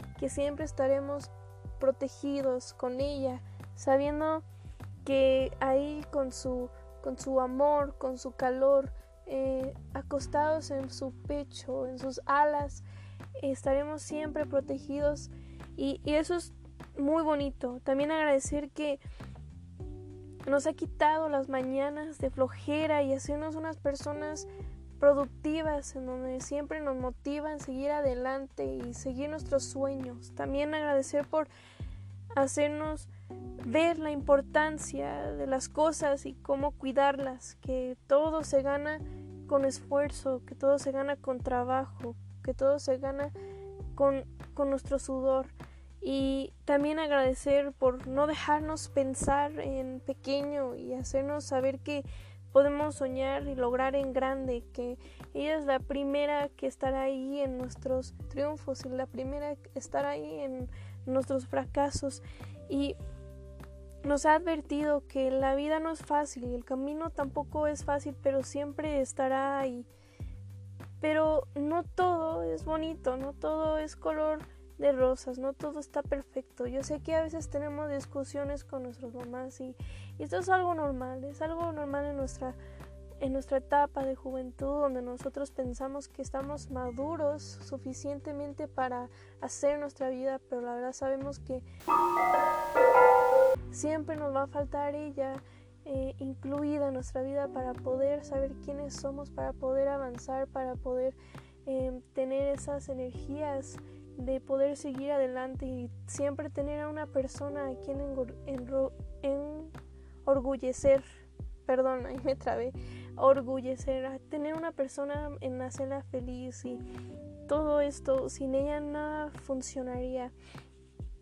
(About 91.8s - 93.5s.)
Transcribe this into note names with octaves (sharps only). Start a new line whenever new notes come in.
F4 A#5 D6 D#6
F5 F#5 D#6
D5 D#5 A#5
G#4 B4 C5 D#5 F5 A#5
B4 D#5 F5 G5 A5 B5
C5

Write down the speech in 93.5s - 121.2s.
siempre nos va a faltar ella eh, incluida en nuestra vida para poder saber quiénes somos, para poder avanzar, para poder eh, tener esas energías de poder seguir adelante y siempre tener a una persona a quien orgullecer, perdón, ahí me trabé, orgullecer, a tener una persona en hacerla feliz y todo esto, sin ella nada funcionaría.